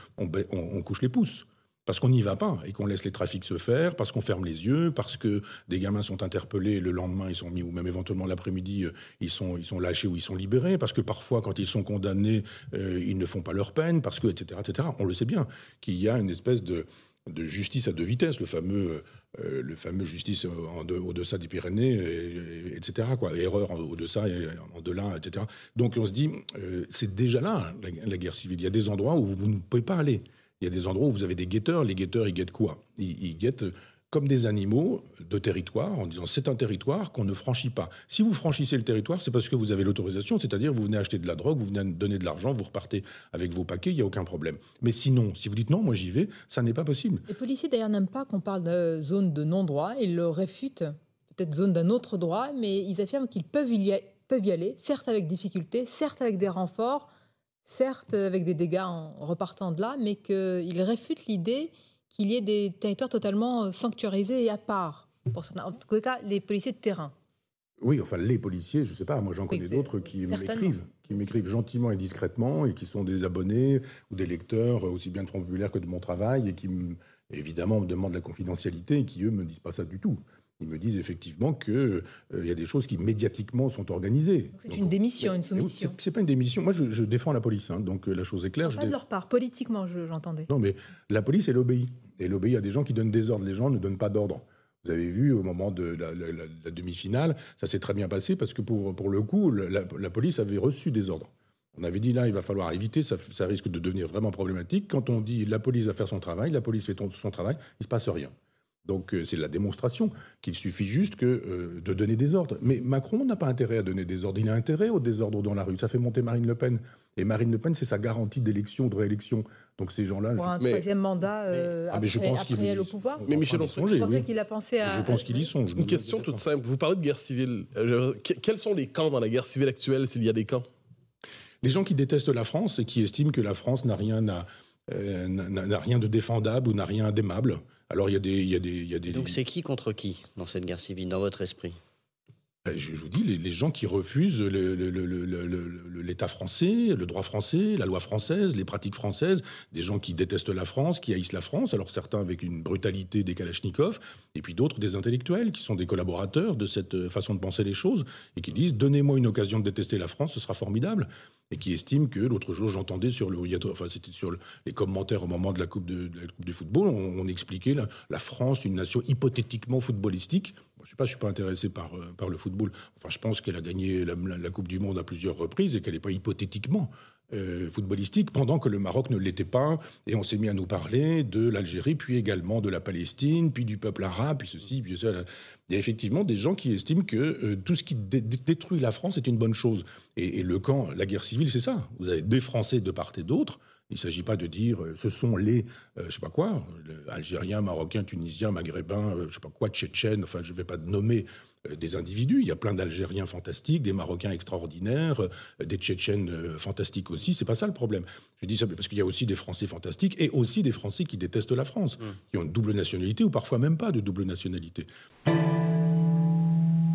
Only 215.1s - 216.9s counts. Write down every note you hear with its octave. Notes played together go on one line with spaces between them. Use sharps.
D3 E3 E4 A4 D5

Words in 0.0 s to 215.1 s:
on couche les pouces parce qu'on n'y va pas et qu'on laisse les trafics se faire, parce qu'on ferme les yeux, parce que des gamins sont interpellés le lendemain, ils sont mis, ou même éventuellement l'après-midi, euh, ils sont, ils sont lâchés ou ils sont libérés, parce que parfois, quand ils sont condamnés, euh, ils ne font pas leur peine, parce que, etc., etc. On le sait bien, qu'il y a une espèce de, de justice à deux vitesses, le fameux, euh, le fameux justice en au-deçà des Pyrénées, etc. Quoi, erreur au-deçà et en delà, etc. Donc on se dit, c'est déjà là la, la, guerre civile. Il y a des endroits où vous ne pouvez pas aller. Il y a des endroits où vous avez des guetteurs. Les guetteurs, ils guettent quoi? Ils, guettent comme des animaux de territoire, en disant c'est un territoire qu'on ne franchit pas. Si vous franchissez le territoire, c'est parce que vous avez l'autorisation, c'est-à-dire vous venez acheter de la drogue, vous venez donner de l'argent, vous repartez avec vos paquets, il n'y a aucun problème. Mais sinon, si vous dites non, moi j'y vais, ça n'est pas possible. Les policiers d'ailleurs n'aiment pas qu'on parle de zone de non-droit, ils le réfutent, peut-être zone d'un autre droit, mais ils affirment qu'ils peuvent y, peuvent y aller, certes avec difficulté, certes avec des renforts, certes avec des dégâts en repartant de là, mais qu'ils réfutent l'idée qu'il y ait des territoires totalement euh, sanctuarisés et à part. Pour en tout cas, les policiers de terrain. Oui, enfin les policiers, je ne sais pas, moi j'en connais d'autres qui m'écrivent, qui m'écrivent gentiment et discrètement et qui sont des abonnés ou des lecteurs aussi bien de que de mon travail et qui évidemment me demandent la confidentialité et qui eux me disent pas ça du tout. Ils me disent effectivement qu'il euh, y a des choses qui médiatiquement sont organisées. C'est une démission, une soumission. C'est pas une démission. Moi, je, défends la police, hein, donc euh, la chose est claire. Pas de leur part, politiquement, j'entendais. non, mais la police, elle obéit. Elle obéit à des gens qui donnent des ordres. Les gens ne donnent pas d'ordre. Vous avez vu au moment de la, demi-finale, ça s'est très bien passé parce que pour, pour le coup, la, police avait reçu des ordres. On avait dit là, il va falloir éviter, ça, ça risque de devenir vraiment problématique. Quand on dit la police va faire son travail, la police fait son travail, il ne se passe rien. Donc euh, c'est la démonstration qu'il suffit juste que, euh, de donner des ordres. Mais Macron n'a pas intérêt à donner des ordres. Il a intérêt au désordre dans la rue. Ça fait monter Marine Le Pen. Et Marine Le Pen, c'est sa garantie d'élection, de réélection. Donc ces gens-là... Pour un troisième mandat euh, ah, après, je pense après au pouvoir Mais Michel qu'il a pensé à... Je pense qu'il y songe. Une question toute simple. Vous parlez de guerre civile. quels sont les camps dans la guerre civile actuelle, s'il y a des camps? Les gens qui détestent la France et qui estiment que la France n'a rien à euh, n'a rien de défendable ou n'a rien d'aimable. Alors il y a des, y a des, y a des. Donc c'est qui contre qui dans cette guerre civile, dans votre esprit? Ben, je, vous dis, les, gens qui refusent l'État français, le droit français, la loi française, les pratiques françaises, des gens qui détestent la France, qui haïssent la France, alors certains avec une brutalité des Kalachnikov, et puis d'autres des intellectuels qui sont des collaborateurs de cette façon de penser les choses, et qui disent, donnez-moi une occasion de détester la France, ce sera formidable et qui estiment que l'autre jour j'entendais sur le, enfin c'était sur les commentaires au moment de la coupe de, de football, on, expliquait la, France une nation hypothétiquement footballistique. je je suis pas intéressé par euh, par le football. Enfin, je pense qu'elle a gagné la, Coupe du Monde à plusieurs reprises et qu'elle n'est pas hypothétiquement euh, footballistique, pendant que le Maroc ne l'était pas. Et on s'est mis à nous parler de l'Algérie, puis également de la Palestine, puis du peuple arabe, puis ceci, puis ça. Il y a effectivement des gens qui estiment que euh, tout ce qui détruit la France est une bonne chose. Et, le camp, la guerre civile, c'est ça. Vous avez des Français de part et d'autre. Il ne s'agit pas de dire euh, ce sont les, je sais pas quoi, Algériens, Marocains, Tunisiens, Maghrébins, je sais pas quoi, Tchétchènes, enfin je ne vais pas nommer euh, des individus. Il y a plein d'Algériens fantastiques, des Marocains extraordinaires, euh, des Tchétchènes euh, fantastiques aussi. C'est pas ça le problème. Je dis ça parce qu'il y a aussi des Français fantastiques et aussi des Français qui détestent la France, mmh. qui ont une double nationalité ou parfois même pas de double nationalité.